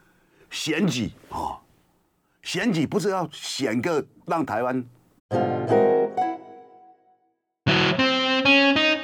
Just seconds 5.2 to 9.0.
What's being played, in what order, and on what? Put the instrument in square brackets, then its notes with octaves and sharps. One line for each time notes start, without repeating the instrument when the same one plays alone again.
[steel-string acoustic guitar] G#2 B2 D3 G3 F4
E3 G3 G#3 C4 F#4 A#4
E4 F#5
[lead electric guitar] F#3 E4
C4
C#4
D#4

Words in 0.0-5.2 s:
选举啊，选举不是要选个让台湾